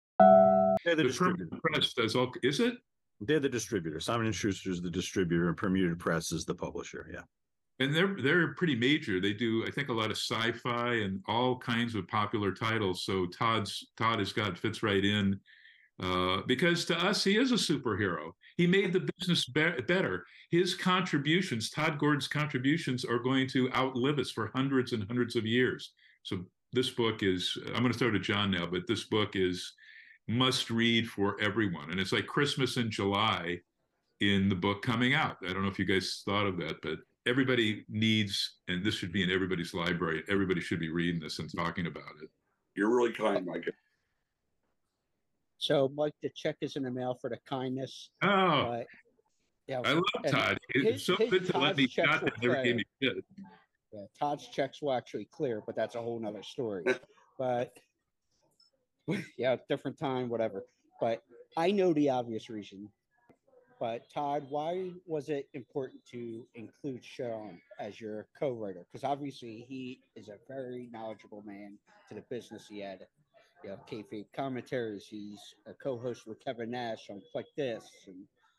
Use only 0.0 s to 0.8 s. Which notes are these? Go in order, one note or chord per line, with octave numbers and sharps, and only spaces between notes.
G3 E5 F#5